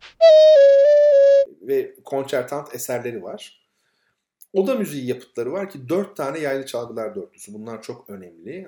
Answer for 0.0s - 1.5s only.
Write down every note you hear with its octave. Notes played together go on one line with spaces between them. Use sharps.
E5
D#5
C#5
D5
C#5